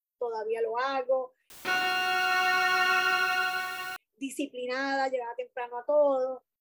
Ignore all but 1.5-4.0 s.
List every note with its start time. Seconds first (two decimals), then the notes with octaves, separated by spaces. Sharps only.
1.65 F#4 F6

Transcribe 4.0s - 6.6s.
disciplinada, llegaba temprano a todo.